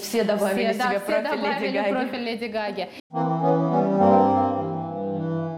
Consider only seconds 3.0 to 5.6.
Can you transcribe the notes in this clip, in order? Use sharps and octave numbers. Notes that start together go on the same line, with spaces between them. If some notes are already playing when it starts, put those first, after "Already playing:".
E3 A#3 C4
E3 B3 C#4
G3 B3 C#4
G2 A#3 C4
G2
E3
G2
E3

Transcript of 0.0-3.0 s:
Сейчас все добавили все, себе да, профиль все добавили Леди Гаги. профиль Леди Гаги.